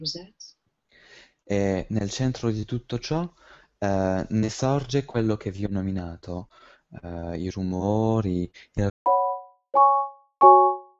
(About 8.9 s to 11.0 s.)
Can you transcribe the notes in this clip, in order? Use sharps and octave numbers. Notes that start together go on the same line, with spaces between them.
C#5 F#5 B5
C#5 G#5 C#6
F#4 C#5 G#5 C#6